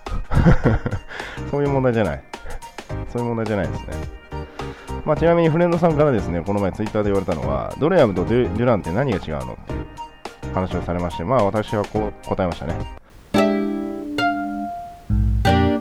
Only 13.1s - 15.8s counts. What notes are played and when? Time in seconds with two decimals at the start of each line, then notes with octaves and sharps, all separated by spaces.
13.34 G#3 D4 E4 G4 E5
14.18 F5
15.10 A#1 G#2
15.45 F2 A#2 A#3 D4 G4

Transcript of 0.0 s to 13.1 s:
そういう問題じゃない。そういう問題じゃないですね。まあ、ちなみにフレンドさんからですね、この前ツイッターで言われたのは、ドレアムとデュランって何が違うのっていう話をされまして、まあ私はこう答えましたね。